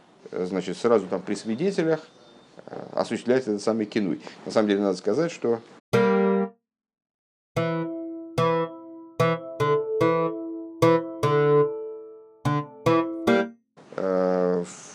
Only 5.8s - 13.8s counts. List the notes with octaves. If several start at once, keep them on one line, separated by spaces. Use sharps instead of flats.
G3 A#3
E3
E3
E3
D3
E3
E3
D3
D3
E3
G3 A#3